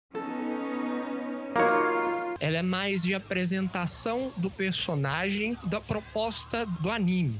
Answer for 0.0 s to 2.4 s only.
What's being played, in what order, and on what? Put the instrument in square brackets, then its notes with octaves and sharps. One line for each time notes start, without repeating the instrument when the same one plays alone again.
[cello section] B3 C#4 D#4 [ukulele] A4
[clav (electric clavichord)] A#3 C#5 [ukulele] D#4 F#4 A#5 [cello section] F4 F5